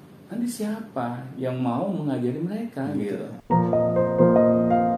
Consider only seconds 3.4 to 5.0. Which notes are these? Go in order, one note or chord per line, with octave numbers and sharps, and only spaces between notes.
A#2 F3 A#3 A#5
D#5
C5
A#2 F3 A#3 C5
D#5
F5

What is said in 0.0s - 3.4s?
nanti siapa yang mau mengajari mereka gitu. gitu?